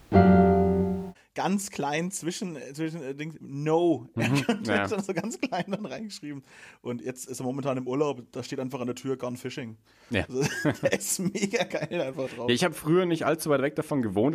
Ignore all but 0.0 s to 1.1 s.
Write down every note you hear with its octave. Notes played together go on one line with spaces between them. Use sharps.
F2 F#3 G4 D5 F5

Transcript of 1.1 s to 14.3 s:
ganz klein zwischen, zwischen äh, Dings, No air condition, Mhm. Ja. so ganz klein dann reingeschrieben. Und jetzt ist er momentan im Urlaub, da steht einfach an der Tür Gone Fishing. Ja. Also, der ist mega geil einfach drauf. Ich habe früher nicht allzu weit weg davon gewohnt.